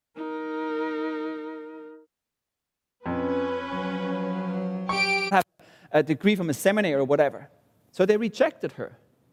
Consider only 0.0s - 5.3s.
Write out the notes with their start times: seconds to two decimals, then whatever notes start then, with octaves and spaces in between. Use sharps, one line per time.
0.16 D#4 A#4
3.06 F2 C#4 B4
3.69 F3 F#3
4.89 G4 C#6 D7